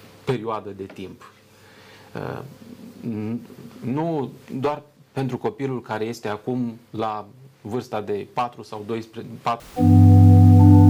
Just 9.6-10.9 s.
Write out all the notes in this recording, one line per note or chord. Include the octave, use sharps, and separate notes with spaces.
G2 E3 B3
D4